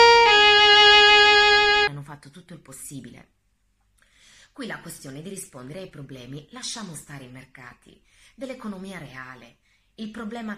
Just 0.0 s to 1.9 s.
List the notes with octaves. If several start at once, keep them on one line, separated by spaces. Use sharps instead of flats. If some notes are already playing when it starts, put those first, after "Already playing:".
Already playing: A#4
G#4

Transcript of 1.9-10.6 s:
hanno fatto tutto il possibile. Qui la questione di rispondere ai problemi, lasciamo stare i mercati, dell'economia reale, il problema